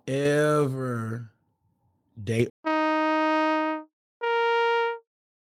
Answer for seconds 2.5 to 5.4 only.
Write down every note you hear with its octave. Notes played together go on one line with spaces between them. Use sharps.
D#4
A#4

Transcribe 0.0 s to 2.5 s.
ever date